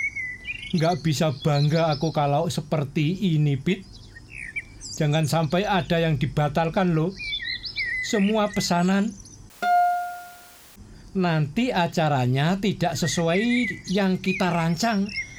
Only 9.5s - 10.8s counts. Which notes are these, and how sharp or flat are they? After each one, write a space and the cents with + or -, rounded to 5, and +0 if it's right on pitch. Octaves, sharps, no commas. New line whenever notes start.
F5 +25